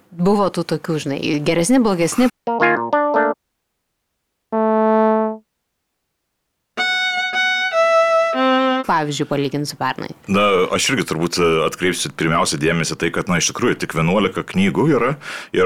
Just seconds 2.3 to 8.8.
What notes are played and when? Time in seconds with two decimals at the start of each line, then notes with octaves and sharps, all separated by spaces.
2.47 A#3
2.60 D#3 A#3 F4 G#5
2.77 A#2
2.93 D4
3.14 A3 A#3 D4
4.53 A3
6.78 F#5
7.34 F#5
7.74 E5
8.36 C4